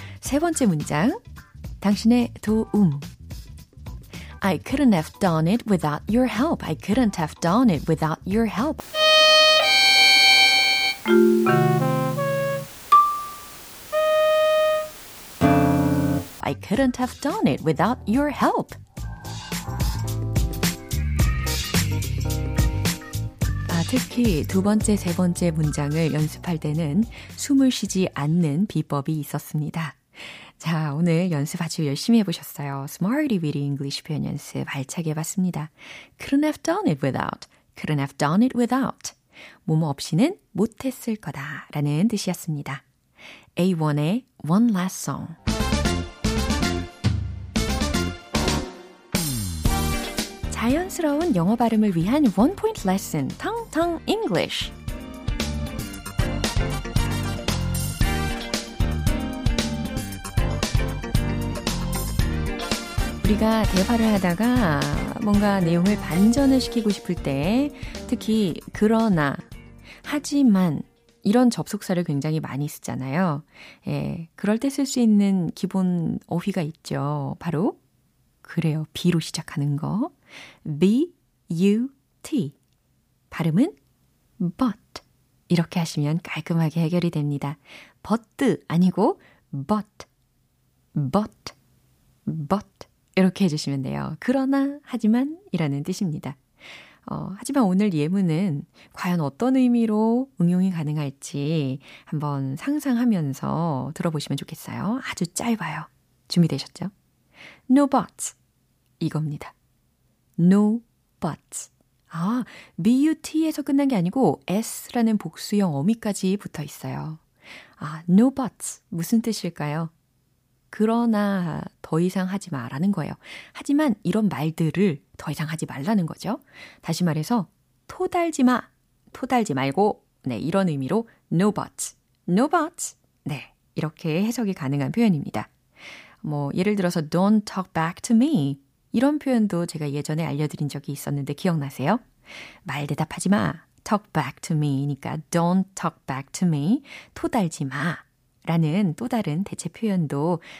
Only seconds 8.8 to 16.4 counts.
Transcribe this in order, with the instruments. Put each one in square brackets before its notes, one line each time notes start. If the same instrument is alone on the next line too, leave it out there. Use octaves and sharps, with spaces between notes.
[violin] D#5
G5 C#7
[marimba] A3 F4 G4
[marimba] C3 D#3 [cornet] F#4
[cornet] C4
C#5
[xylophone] D6
[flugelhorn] D#5
[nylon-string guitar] F2 C#3 D4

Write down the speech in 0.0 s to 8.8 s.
세 번째 문장. 당신의 도움. I couldn't have done it without your help. I couldn't have done it without your help.